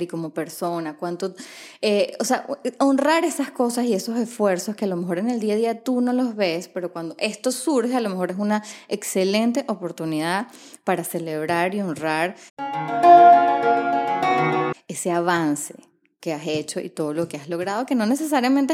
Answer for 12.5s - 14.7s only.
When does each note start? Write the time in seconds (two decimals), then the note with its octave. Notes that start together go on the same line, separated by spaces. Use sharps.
12.58 C#4
12.73 D#3
12.88 A#3
13.02 C#4 F4
13.17 A#3
13.33 C#4
13.48 C#4
13.63 A#3
13.77 A#3
13.93 C#4
14.07 F#3
14.22 B3 F#4
14.38 D#3
14.52 B3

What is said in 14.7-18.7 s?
ese avance que has hecho y todo lo que has logrado, que no necesariamente